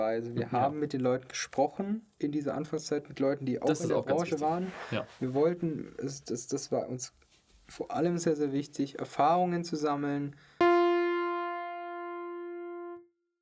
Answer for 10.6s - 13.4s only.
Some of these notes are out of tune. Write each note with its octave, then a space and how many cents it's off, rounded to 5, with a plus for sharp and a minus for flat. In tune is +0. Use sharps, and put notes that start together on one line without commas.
F4 -10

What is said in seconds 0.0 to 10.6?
Weise. Wir ja. haben mit den Leuten gesprochen in dieser Anfangszeit, mit Leuten, die auch das in der auch Branche waren. Ja. Wir wollten, das, das, das war uns vor allem sehr, sehr wichtig, Erfahrungen zu sammeln,